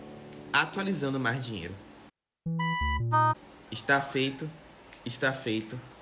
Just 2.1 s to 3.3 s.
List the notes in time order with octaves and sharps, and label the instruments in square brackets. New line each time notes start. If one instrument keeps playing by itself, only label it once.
[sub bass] E3
[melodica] B5
[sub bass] D2
A#2
[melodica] D#4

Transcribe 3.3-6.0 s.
Está feito. Está feito.